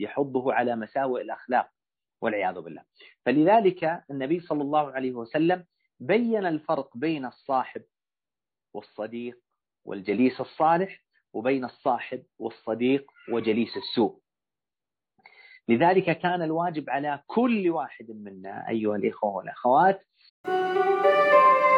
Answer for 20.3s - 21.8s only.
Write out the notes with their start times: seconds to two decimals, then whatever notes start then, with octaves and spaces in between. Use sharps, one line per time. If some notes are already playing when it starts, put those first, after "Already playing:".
20.47 F#4
20.75 G4
21.03 D5
21.31 C5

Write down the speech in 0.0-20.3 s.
يحضه على مساوئ الأخلاق والعياذ بالله. فلذلك النبي صلى الله عليه وسلم بين الفرق بين الصاحب والصديق والجليس الصالح وبين الصاحب والصديق وجليس السوء. لذلك كان الواجب على كل واحد منا أيها الإخوة والأخوات